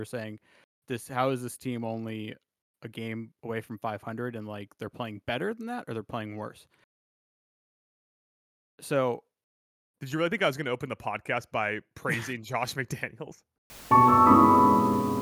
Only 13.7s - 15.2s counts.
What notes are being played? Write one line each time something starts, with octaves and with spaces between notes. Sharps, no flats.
B2 A5 C#6
C#6 E6
G#3 C#4 E4 B5 D#6